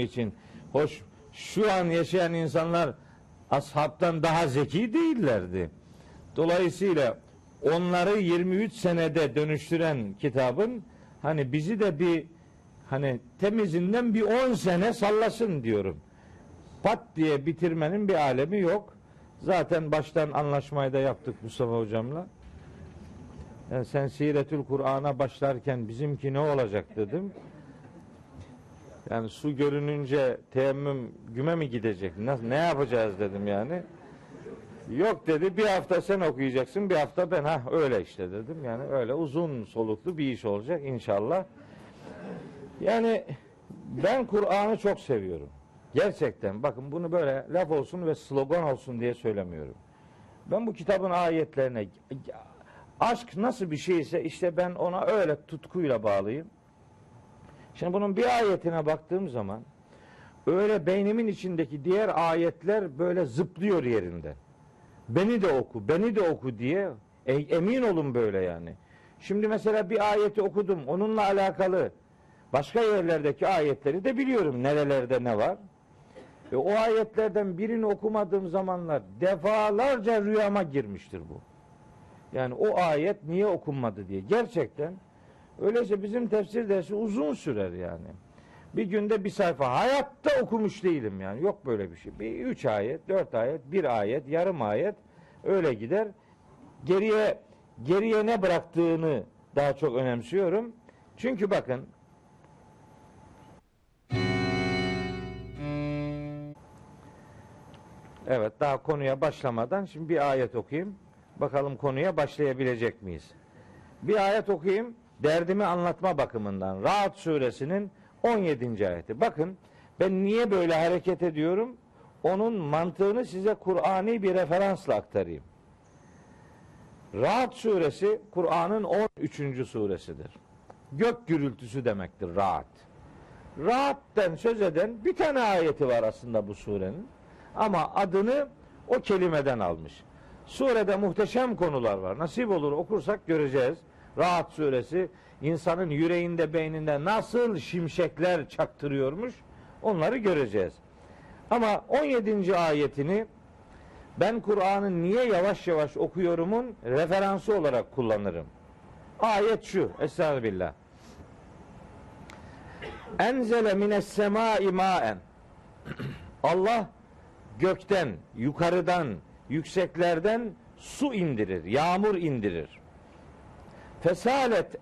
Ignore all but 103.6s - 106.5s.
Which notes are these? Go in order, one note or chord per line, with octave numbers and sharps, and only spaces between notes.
B1 F#2 A2 C3 C4 F#4
D3